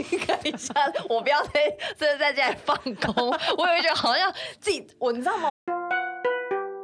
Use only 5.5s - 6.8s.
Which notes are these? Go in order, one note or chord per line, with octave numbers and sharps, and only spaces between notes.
F4
F#5
B4
G4